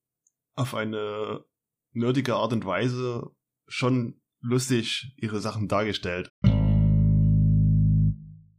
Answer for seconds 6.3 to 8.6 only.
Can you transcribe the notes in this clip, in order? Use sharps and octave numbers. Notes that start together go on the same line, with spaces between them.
G#1 D#2 G3